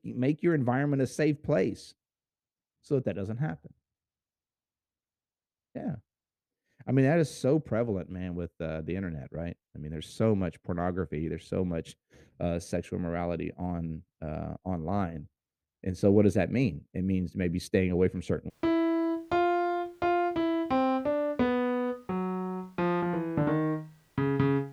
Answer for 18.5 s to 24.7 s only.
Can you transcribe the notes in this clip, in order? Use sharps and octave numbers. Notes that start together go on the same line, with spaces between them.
E4
F4
F4
E4
C4
D4
B3
F#3
F3
F3
E3
D3
D#3
C#3
C#3